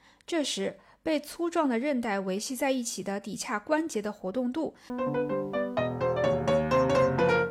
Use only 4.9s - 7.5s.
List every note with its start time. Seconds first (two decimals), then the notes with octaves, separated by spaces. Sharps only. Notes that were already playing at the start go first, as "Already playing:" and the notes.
Already playing: B3
4.98 C5
5.06 D3
5.14 B4
5.29 G3 C5
5.53 B3 D5
5.77 E1 D#5
6.00 E1 C5
6.16 D5
6.24 D#2 C#5
6.47 D#2 C#5
6.71 C3 C5
6.89 C#5
6.95 F#1 C5
7.18 F3 B4
7.29 A#4